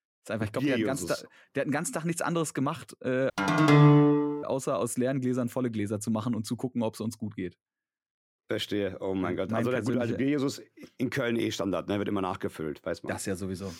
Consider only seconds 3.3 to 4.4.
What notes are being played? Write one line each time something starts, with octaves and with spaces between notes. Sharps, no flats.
G2
E2
D#3
D3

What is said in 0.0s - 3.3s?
Das ist einfach, ich glaube, der, der hat den ganzen Tag nichts anderes gemacht, äh,